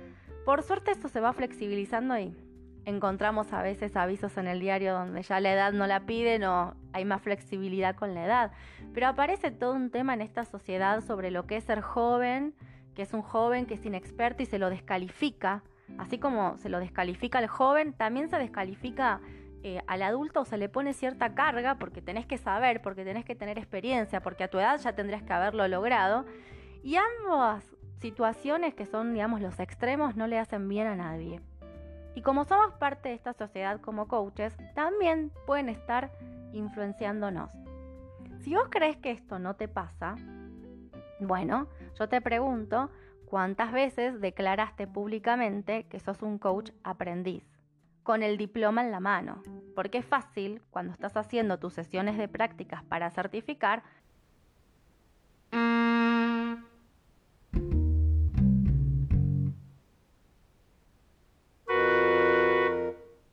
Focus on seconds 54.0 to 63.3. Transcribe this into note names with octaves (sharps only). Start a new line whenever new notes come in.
A#3
D2 F4
D#2
C2 G3
B1 C#3
F#2 C#3
F2 F#4 A#4 B4